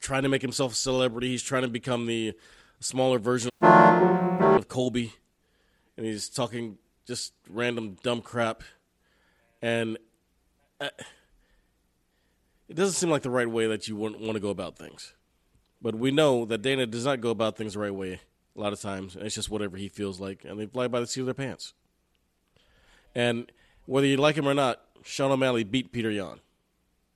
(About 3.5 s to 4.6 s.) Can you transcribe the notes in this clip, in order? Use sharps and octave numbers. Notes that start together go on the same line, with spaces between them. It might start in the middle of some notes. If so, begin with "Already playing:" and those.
D#3 F3 F#3 A3 D4 F4
F#3
D#3 F#3 G3 A3